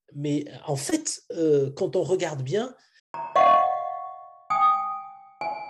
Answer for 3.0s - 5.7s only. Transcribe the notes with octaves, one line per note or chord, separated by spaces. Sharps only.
A#5
D#5 F5 F#5 C#6
G5 G#5 D#6
G#5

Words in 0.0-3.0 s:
Mais en fait, euh, quand on regarde bien,